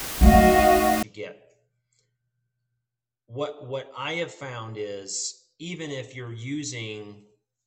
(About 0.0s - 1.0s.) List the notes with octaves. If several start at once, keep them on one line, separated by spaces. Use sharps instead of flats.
A3 D#4 F#4 D#5 F5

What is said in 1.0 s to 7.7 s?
you get. What what I have found is even if you're using